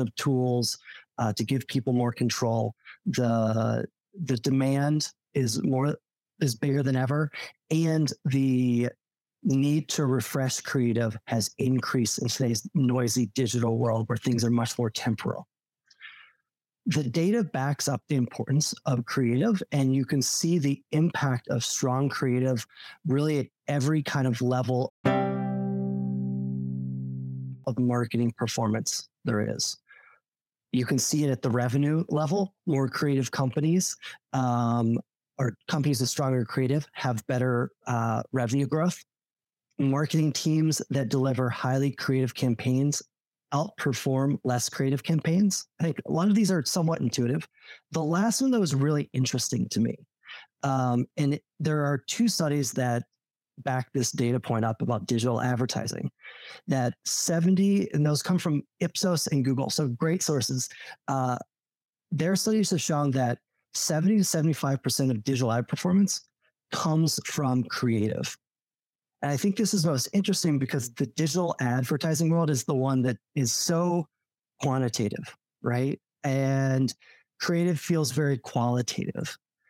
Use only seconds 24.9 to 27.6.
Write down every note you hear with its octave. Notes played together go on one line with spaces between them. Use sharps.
C3 G3 C4 G4 D5 E5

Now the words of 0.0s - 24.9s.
of tools uh, to give people more control. The the demand is more is bigger than ever, and the need to refresh creative has increased in today's noisy digital world where things are much more temporal the data backs up the importance of creative and you can see the impact of strong creative really at every kind of level